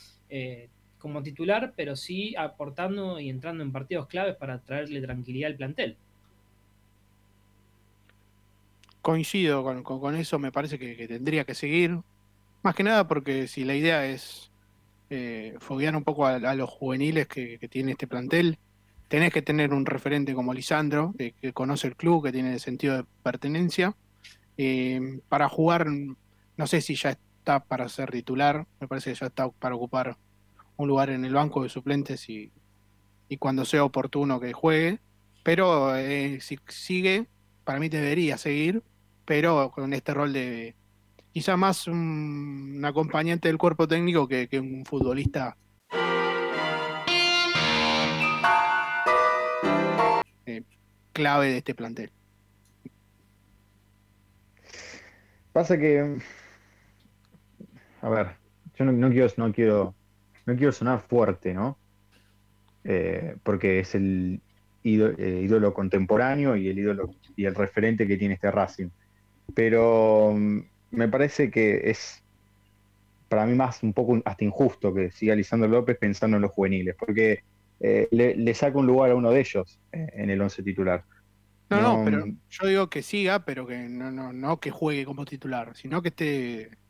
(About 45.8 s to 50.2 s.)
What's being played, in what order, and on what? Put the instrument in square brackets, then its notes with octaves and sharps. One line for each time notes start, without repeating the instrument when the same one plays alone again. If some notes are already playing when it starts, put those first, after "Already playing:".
[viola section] F3 C4 G4 A#4 B5
D#3 F5 B5
[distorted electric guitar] F4
D#2
[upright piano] D#6 D7 E7
F5 A5 A#5 C#6 F#6
B4 D#5 D6 B6
E3 G3 D4 E4 C5
E4 A#4 F5 A5 C#6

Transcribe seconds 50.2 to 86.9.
eh, clave de este plantel. Pasa que. A ver, yo no, quiero, no, quiero, no quiero sonar fuerte, ¿no? Eh, porque es el eh, ídolo, contemporáneo y el ídolo y el referente que tiene este Racing. Pero mm, me parece que es para mí más un poco hasta injusto que siga Lisandro López pensando en los juveniles, porque eh, le, saca un lugar a uno de ellos en el once titular. No, no, pero yo digo que siga, pero que no, no, no que juegue como titular, sino que esté.